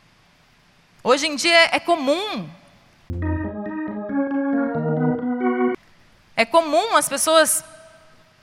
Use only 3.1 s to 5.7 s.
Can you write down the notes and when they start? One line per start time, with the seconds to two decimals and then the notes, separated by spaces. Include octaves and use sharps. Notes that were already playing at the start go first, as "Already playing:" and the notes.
Already playing: F2
3.22 D#4
3.45 G#3
3.66 D#4
3.88 G#3
4.09 C#4
4.31 C#4
4.53 A#3
4.75 D#3
4.97 B3
5.19 B3
5.40 F#4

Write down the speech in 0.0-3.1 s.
Hoje em dia é comum.